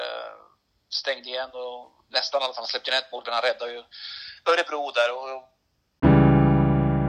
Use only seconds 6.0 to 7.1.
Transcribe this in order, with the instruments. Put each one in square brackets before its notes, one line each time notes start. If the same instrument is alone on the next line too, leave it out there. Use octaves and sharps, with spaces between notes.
[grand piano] C#2 C#3 E3 G3